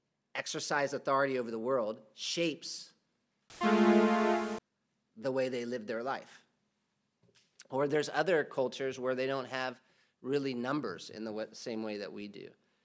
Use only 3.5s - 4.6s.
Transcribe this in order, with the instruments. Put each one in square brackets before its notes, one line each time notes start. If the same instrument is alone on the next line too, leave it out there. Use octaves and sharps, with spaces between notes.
[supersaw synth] G#3 A3 F4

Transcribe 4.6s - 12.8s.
the way they live their life. Or there's other cultures where they don't have really numbers in the same way that we do.